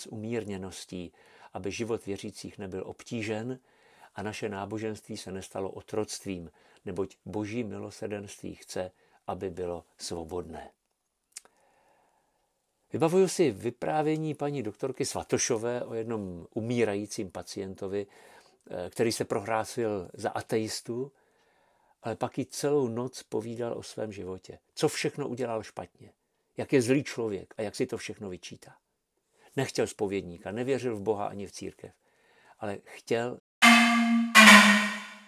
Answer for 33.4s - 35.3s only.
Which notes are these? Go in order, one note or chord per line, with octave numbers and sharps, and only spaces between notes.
A#3
A3
G#3